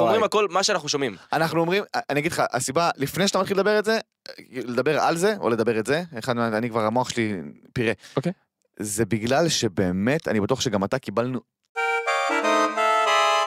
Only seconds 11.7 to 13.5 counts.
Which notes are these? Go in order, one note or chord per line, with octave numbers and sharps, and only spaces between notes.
A#4 G5
C#5 D#5 F5 G5 D6
D4 E4 A#4 E5
A3 D#4 C5 D#5 D#6
A4 E5 F5
G#4 D5 E5 B5 C6 D#6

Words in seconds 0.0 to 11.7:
אומרים הכל מה שאנחנו שומעים. אנחנו אומרים, אני אגיד לך, הסיבה, לפני שאתה מתחיל לדבר את זה, לדבר על זה, או לדבר את זה, אחד, אני כבר, המוח שלי פירה. אוקיי. זה בגלל שבאמת, אני בטוח שגם אתה קיבלנו